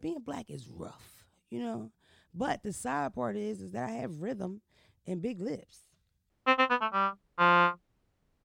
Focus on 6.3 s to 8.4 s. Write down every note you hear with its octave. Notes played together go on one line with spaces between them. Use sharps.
C4
C4
B3
A3
G3
F3